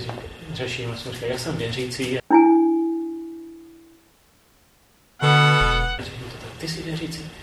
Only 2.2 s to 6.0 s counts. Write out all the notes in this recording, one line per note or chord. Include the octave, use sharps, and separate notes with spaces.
D4 E4 G#5
B2 D3 B3 A4 F#5
E1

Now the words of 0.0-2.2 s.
řík, řešíme. Jsem mu říkal, já jsem věřící.